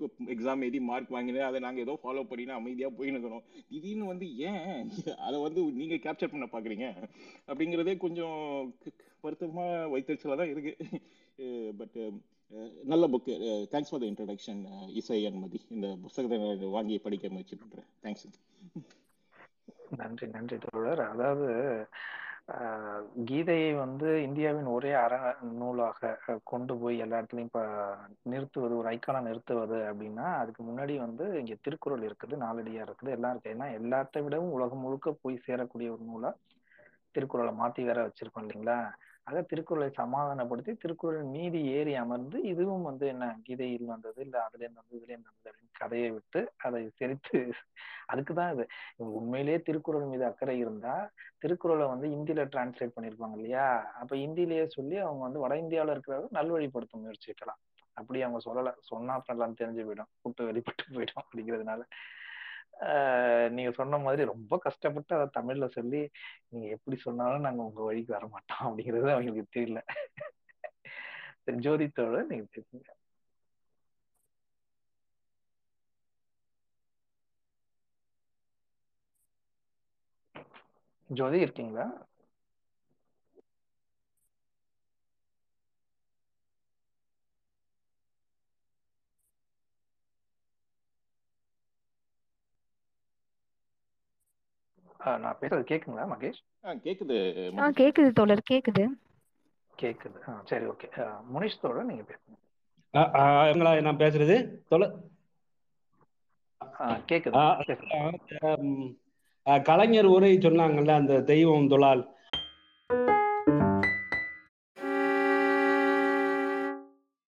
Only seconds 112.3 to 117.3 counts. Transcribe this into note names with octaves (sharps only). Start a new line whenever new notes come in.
G7
B3
G#4
D3
G2
B6
B6
C#4 G4